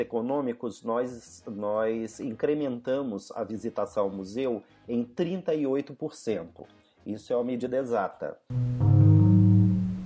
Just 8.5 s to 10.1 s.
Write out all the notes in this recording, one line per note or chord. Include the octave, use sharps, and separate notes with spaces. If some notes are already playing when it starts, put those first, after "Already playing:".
Already playing: B2
G#2 C#3
D#3
F#3